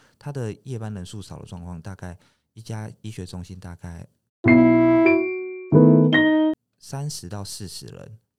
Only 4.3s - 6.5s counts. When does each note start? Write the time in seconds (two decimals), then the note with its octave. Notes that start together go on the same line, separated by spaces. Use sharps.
4.45 B1 E4 C7
5.05 F#4 D7
5.72 D#3 A3 B3 E4
6.13 D#4 A#6 G7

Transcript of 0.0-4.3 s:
他的夜班人数少的状况，大概一家医学中心大概